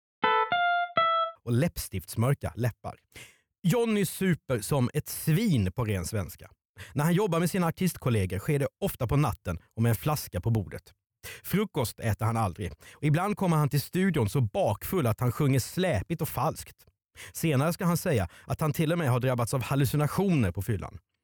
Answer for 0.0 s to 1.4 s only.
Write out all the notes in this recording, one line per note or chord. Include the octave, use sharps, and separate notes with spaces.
A4 B4
F5
E5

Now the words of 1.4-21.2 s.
och läppstiftsmörka läppar. Johnny super som ett svin på ren svenska. När han jobbar med sina artistkollegor sker det ofta på natten och med en flaska på bordet. Frukost äter han aldrig och ibland kommer han till studion så bakfull att han sjunger släpigt och falskt. Senare ska han säga att han till och med har drabbats av hallucinationer på fyllan.